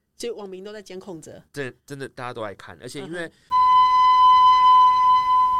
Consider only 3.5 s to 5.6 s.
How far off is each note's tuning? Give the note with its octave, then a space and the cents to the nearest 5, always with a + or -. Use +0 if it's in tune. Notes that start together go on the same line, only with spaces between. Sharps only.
B5 +35